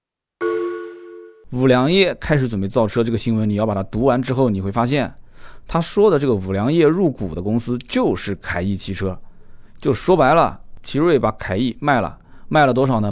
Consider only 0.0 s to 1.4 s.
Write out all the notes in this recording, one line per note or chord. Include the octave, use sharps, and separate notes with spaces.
F4 A4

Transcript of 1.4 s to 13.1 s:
五粮液开始准备造车这个新闻，你要把它读完之后，你会发现。他说的这个五粮液入股的公司就是凯翼汽车，就说白了，奇瑞把凯翼卖了，卖了多少呢？